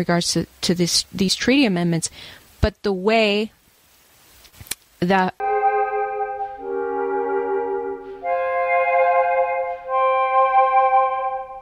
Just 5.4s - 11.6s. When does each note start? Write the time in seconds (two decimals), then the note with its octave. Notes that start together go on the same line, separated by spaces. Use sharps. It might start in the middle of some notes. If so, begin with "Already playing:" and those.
Already playing: G#4 C5 G5
6.58 C#4 G4 A#4
8.22 C5 F5 G#5
9.85 C5 G5 C6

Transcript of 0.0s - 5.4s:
regards to to this these treaty amendments. But the way the